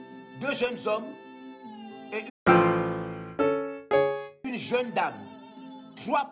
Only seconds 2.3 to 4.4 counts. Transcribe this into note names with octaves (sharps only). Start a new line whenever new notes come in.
A1 F3 F4 C5 G5 E6
C#4 A4
G#4 C#5